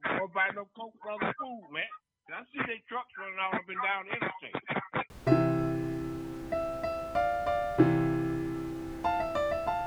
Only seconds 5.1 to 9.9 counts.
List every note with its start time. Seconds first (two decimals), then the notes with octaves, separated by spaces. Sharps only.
5.27 C3 E3 E5
6.52 E5
6.83 E5
7.15 D5 F5
7.46 D5 F5
7.78 C3 E3
9.04 F5 A5
9.20 E5
9.35 D5
9.51 E5
9.67 F5 A5